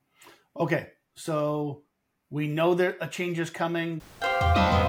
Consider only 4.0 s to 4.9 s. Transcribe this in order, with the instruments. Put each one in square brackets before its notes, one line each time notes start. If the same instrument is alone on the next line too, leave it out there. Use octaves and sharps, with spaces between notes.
[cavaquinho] G4 C5 G5 [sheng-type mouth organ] F5
[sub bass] E2 [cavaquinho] G4
[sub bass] F#3 [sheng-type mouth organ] D4 D#6 E6 [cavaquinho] C5 B5 [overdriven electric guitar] D#5 F5
[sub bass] F2 [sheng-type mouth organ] B3 [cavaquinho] C5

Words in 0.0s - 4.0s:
Okay. So we know that a change is coming.